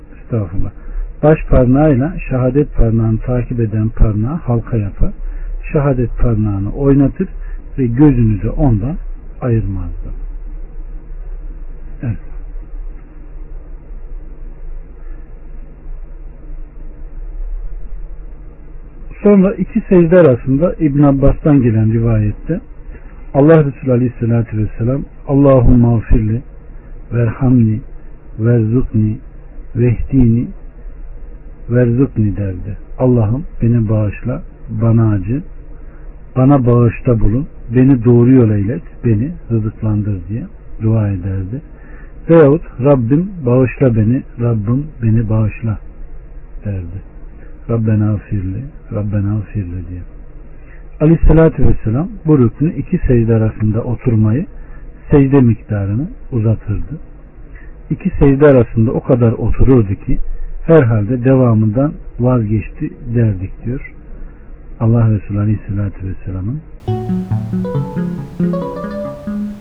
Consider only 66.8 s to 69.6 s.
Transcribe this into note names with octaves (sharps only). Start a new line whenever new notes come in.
A2 F#4
F#3
A2
F#3
B4
C#3 A4
F3 G#3
C#3
F3 G#3
C#5
C#3 B4
D5
G#3
D5
C#3
G#3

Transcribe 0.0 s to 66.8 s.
estağfurullah. Baş parmağıyla şehadet parmağını takip eden parmağı halka yapar. Şehadet parmağını oynatır ve gözünü de ondan ayırmazdı. Evet. Sonra iki secde arasında İbn Abbas'tan gelen rivayette Allah Resulü Aleyhisselatü Vesselam Allahümme afirli verhamni verzukni vehdini verzukni derdi. Allah'ım beni bağışla, bana acı, bana bağışta bulun, beni doğru yola ilet, beni rızıklandır diye dua ederdi. Veyahut Rabbim bağışla beni, Rabbim beni bağışla derdi. Rabbena afirli, Rabbena afirli diye. Aleyhissalatü vesselam bu rüknü iki secde arasında oturmayı secde miktarını uzatırdı. İki secde arasında o kadar otururdu ki herhalde devamından vazgeçti derdik diyor. Allah Resulü Aleyhisselatü Vesselam'ın